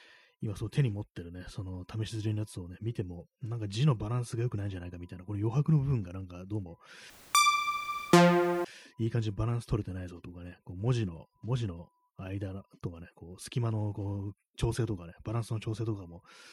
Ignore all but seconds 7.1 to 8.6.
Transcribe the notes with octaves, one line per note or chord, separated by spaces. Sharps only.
D6
F3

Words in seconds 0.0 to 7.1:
今そう手に持ってるね、その試し刷りのやつをね、見ても、なんか字のバランスが良くないんじゃないかみたいな、この余白の部分がなんかどうも